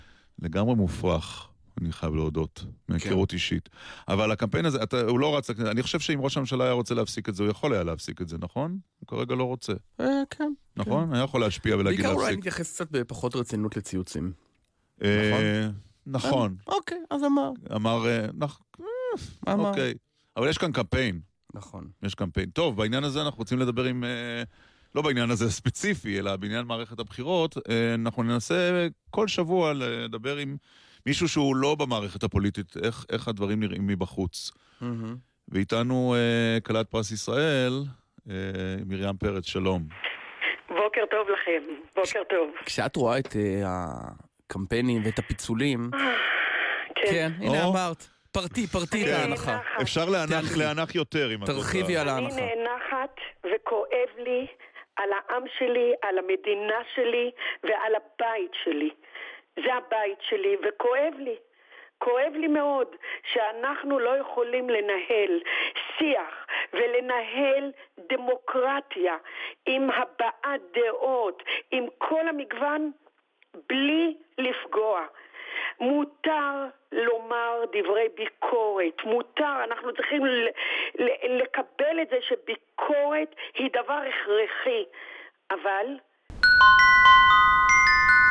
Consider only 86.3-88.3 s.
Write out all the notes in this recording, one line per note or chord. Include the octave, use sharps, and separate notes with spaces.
F#6
C6
B6
C6
D#6
C7
A6
F#6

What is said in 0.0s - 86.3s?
לגמרי מופרך. אני חייב להודות, מהיכרות כן. אישית. אבל הקמפיין הזה, אתה, הוא לא רץ, אני חושב שאם ראש הממשלה היה רוצה להפסיק את זה, הוא יכול היה להפסיק את זה, נכון? הוא כרגע לא רוצה. אה, כן. נכון? כן. היה יכול להשפיע ולהגיד בעיקר להפסיק. אולי נתייחס קצת בפחות רצינות לציוצים. אה, נכון. אוקיי, אז אמר. אמר, אה, נכ- אה, אמר. אוקיי. אבל יש כאן קמפיין. נכון. יש קמפיין. טוב, בעניין הזה אנחנו רוצים לדבר עם... אה, לא בעניין הזה ספציפי, אלא בעניין מערכת הבחירות. אה, אנחנו ננסה כל שבוע לדבר עם מישהו שהוא לא במערכת הפוליטית, איך, איך הדברים נראים מבחוץ. ואיתנו אה, כלת פרס ישראל, אה, מרים פרץ, שלום. בוקר טוב לכם, בוקר טוב. כשאת רואה את אה, הקמפיינים ואת הפיצולים, כן, הנה או. אמרת, פרטי, פרטי את כן. אפשר להנח. להנח יותר, אם את רוצה. תרחיבי על אני ההנחה. נאנחת וכואב לי על העם שלי, על המדינה שלי ועל הבית שלי. זה הבית שלי, וכואב לי. כואב לי מאוד שאנחנו לא יכולים לנהל שיח ולנהל דמוקרטיה עם הבעת דעות, עם כל המגוון, בלי לפגוע. מותר לומר דברי ביקורת, מותר, אנחנו צריכים לקבל את זה שביקורת היא דבר הכרחי, אבל